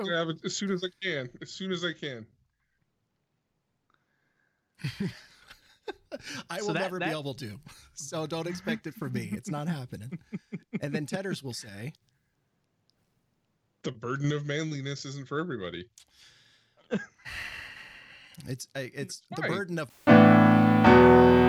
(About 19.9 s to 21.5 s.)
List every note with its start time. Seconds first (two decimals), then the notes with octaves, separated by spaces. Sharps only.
20.07 A2 E3 B3 D4
20.84 E2 B2 F#3 B3